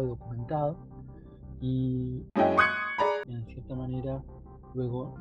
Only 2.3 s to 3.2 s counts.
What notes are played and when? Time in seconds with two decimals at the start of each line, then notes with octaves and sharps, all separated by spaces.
2.36 F#2 G#3 C#4 E4 D#5 G5
2.57 C6 C#6 D#6 F#6 G#6 C#7
2.98 G#4 D5 A#5 B5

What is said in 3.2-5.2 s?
en cierta manera luego